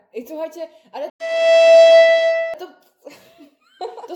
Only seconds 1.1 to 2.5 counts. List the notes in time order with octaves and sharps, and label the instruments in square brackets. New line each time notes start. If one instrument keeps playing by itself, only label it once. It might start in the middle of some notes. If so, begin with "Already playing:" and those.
[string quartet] E5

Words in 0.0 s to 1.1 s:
I słuchajcie, ale